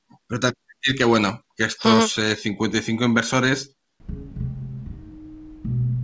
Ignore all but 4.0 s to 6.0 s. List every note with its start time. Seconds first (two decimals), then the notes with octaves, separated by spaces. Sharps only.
4.09 C#3
4.36 C3 G#3
4.86 D#4
5.64 B2 G#3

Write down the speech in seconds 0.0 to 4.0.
pero también decir que bueno, que estos 55 eh, inversores